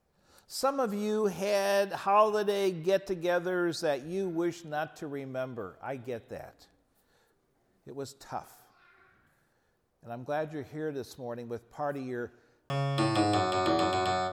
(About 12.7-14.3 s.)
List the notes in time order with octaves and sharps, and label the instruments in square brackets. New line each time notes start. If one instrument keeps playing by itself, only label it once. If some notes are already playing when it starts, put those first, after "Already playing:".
Already playing: [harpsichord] C#3
A2
G#2
F#2
F#2
E2
F#2
F#2
F#2